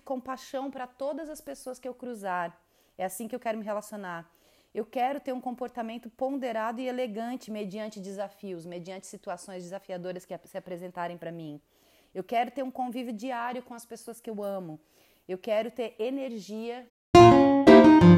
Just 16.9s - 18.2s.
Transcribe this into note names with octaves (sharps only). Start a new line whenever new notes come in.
A#2 F4
C#4
A#3 D#4 E4 G4 C5 E5
D#4
G2 F3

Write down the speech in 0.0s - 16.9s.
compaixão para todas as pessoas que eu cruzar. É assim que eu quero me relacionar. Eu quero ter um comportamento ponderado e elegante mediante desafios, mediante situações desafiadoras que se apresentarem para mim. Eu quero ter um convívio diário com as pessoas que eu amo. Eu quero ter energia